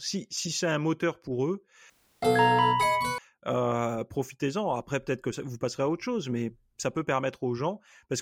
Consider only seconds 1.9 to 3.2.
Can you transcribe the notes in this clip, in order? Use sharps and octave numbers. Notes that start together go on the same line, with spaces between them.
B1 A4 F5
A#5 G#6
B5
G#4 D#5 B5 C#7
B4 C#6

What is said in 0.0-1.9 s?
Si si c'est un moteur pour eux.